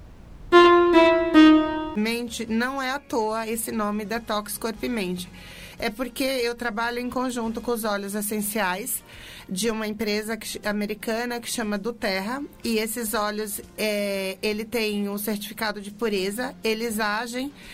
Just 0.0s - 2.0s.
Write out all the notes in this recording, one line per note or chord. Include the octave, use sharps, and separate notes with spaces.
F4
E4
D#4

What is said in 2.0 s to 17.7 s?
Mente, não é à toa esse nome Detox Corpo e Mente. É porque eu trabalho em conjunto com os óleos essenciais de uma empresa que, americana que chama Duterra. E esses óleos, é, ele tem um certificado de pureza, eles agem